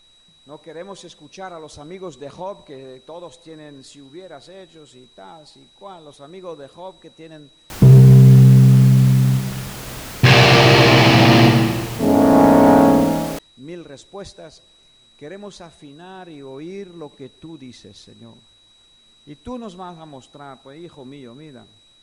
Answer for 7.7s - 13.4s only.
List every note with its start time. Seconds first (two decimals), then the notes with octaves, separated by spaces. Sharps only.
7.82 C3 G3
10.24 C2 A#2
11.99 E2 G#2 A3 A#3 C#4